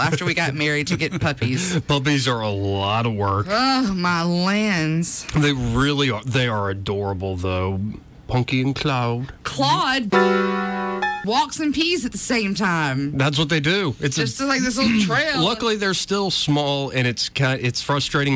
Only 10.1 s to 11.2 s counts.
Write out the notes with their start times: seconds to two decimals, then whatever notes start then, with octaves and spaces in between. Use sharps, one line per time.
10.12 G3 F#4 B4 E6 F6 A6
11.02 G#5 A6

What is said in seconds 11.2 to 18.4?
walks and pees at the same time. That's what they do. It's Just a, like this little trail. luckily they're still small and it's kind. It's frustrating,